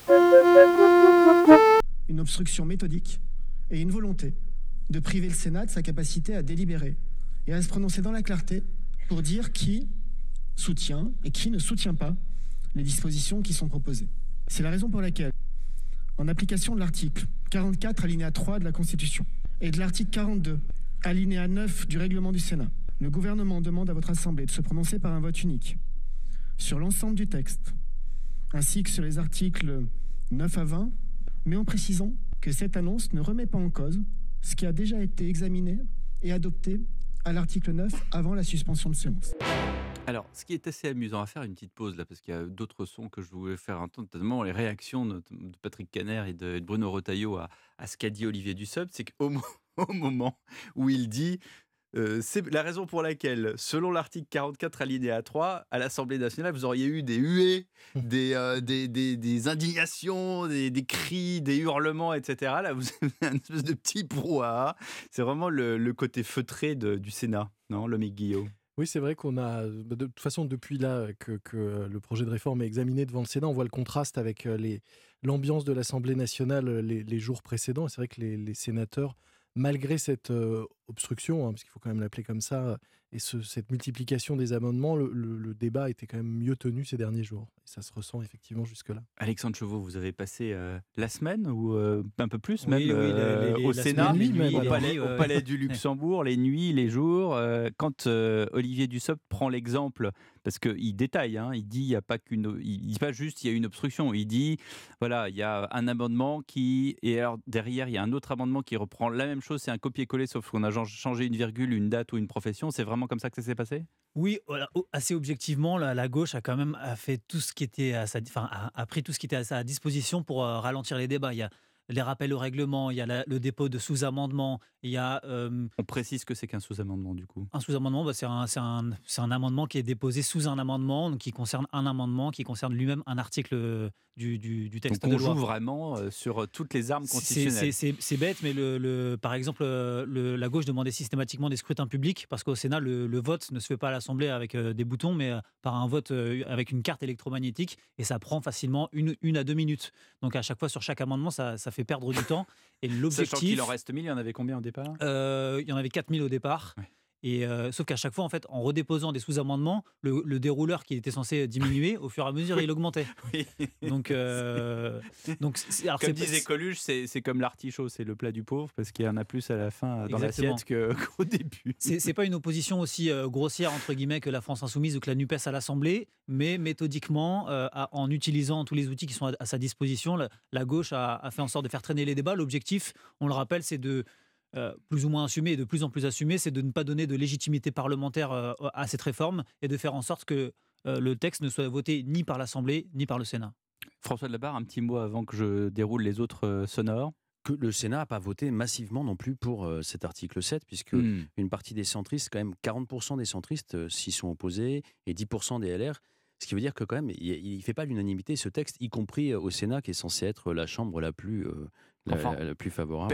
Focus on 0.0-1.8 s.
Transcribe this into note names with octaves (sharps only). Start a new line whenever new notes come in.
F4 C#5
C5
F4
C#5
F4 G4
F#4
E4
D#4 A4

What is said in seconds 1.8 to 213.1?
une obstruction méthodique et une volonté de priver le Sénat de sa capacité à délibérer et à se prononcer dans la clarté pour dire qui soutient et qui ne soutient pas les dispositions qui sont proposées. C'est la raison pour laquelle, en application de l'article 44 alinéa 3 de la Constitution et de l'article 42 alinéa 9 du règlement du Sénat, le gouvernement demande à votre Assemblée de se prononcer par un vote unique sur l'ensemble du texte, ainsi que sur les articles 9 à 20, mais en précisant que cette annonce ne remet pas en cause ce qui a déjà été examiné et adopté à l'article 9 avant la suspension de séance. Alors, ce qui est assez amusant, va faire une petite pause là, parce qu'il y a d'autres sons que je voulais faire entendre, notamment les réactions de, Patrick Caner et de, Bruno Retailleau à, à ce qu'a dit Olivier Dussopt, c'est qu'au mo- au moment où il dit euh, c'est la raison pour laquelle, selon l'article 44 alinéa 3, à l'Assemblée nationale, vous auriez eu des huées, des, euh, des, des, des indignations, des, des cris, des hurlements, etc. Là, vous avez un espèce de petit brouhaha. C'est vraiment le, le côté feutré de- du Sénat, non, le Guillaume? Oui, c'est vrai qu'on a, de toute façon, depuis là que, que le projet de réforme est examiné devant le Sénat, on voit le contraste avec euh, l'ambiance de l'Assemblée nationale euh, les, les jours précédents. C'est vrai que les, les sénateurs, malgré cette euh, obstruction, hein, parce qu'il faut quand même l'appeler comme ça, et ce- cette multiplication des amendements, le, le- le débat était quand même mieux tenu ces derniers jours. Et ça se ressent effectivement jusque-là. Alexandre Chevaux, vous avez passé euh, la semaine ou euh, un peu plus même oui, euh, les- au Sénat, au, palais, au du Luxembourg, les nuits, les jours. euh, quand euh, Olivier Dussopt prend l'exemple, parce qu'il détaille, hein, il dit il y a pas qu'une, il dit pas juste il y a une obstruction, il dit voilà il y a un amendement qui et alors derrière il y a un autre amendement qui reprend la même chose, c'est un copier-coller sauf qu'on a changé une virgule, une date ou une profession. C'est vraiment comme ça que ça s'est passé? Oui, assez objectivement, la, gauche a quand même fait tout ce qui était à sa, enfin, a, pris tout ce qui était à sa disposition pour euh, ralentir les débats. Les rappels au règlement, il y a la- le dépôt de sous-amendements, il y a euh, On précise que c'est qu'un sous-amendement du coup. un sous-amendement, bah, c'est un, amendement qui est déposé sous un amendement, donc qui concerne un amendement, qui concerne lui-même un article euh, du, du, du texte Donc de on loi. joue vraiment euh, sur toutes les armes constitutionnelles. C'est bête, mais le, le- par exemple, le- la gauche demandait systématiquement des scrutins publics parce qu'au Sénat, le, le vote ne se fait pas à l'Assemblée avec des boutons, mais par un vote avec une carte électromagnétique et ça prend facilement une, une à deux minutes. Donc à chaque fois, sur chaque amendement, ça, ça fait perdre du temps. Et Sachant l'objectif. qu'il en reste 1000, il y en avait combien au départ? Euh, il y en avait 4000 au départ. Ouais. Et euh, sauf qu'à chaque fois, en fait, en redéposant des sous-amendements, le, le dérouleur qui était censé diminuer, au fur et à mesure, il augmentait. Oui. Donc, euh, donc alors Comme disait Coluche, c'est comme l'artichaut, c'est le plat du pauvre, parce qu'il y en a plus à la fin dans l'assiette qu'au début. C'est pas une opposition aussi euh, grossière entre guillemets que la France insoumise ou que la Nupes à l'Assemblée, mais méthodiquement, euh, en utilisant tous les outils qui sont à, à sa disposition, la, la gauche a, a fait en sorte de faire traîner les débats. L'objectif, on le rappelle, c'est de euh, plus ou moins assumer et de plus en plus assumer, c'est de ne pas donner de légitimité parlementaire euh, à cette réforme et de faire en sorte que euh, le texte ne soit voté ni par l'Assemblée ni par le Sénat. François de Labarre, un petit mot avant que je déroule les autres euh, sonores. que le Sénat n'a pas voté massivement non plus pour euh, cet article 7, puisque Hmm. une partie des centristes, quand même 40% des centristes euh, s'y sont opposés et 10% des LR. Ce qui veut dire que quand même, il ne fait pas l'unanimité ce texte, y compris euh, au Sénat, qui est censé être la chambre la plus, euh, la, Enfin, la plus favorable.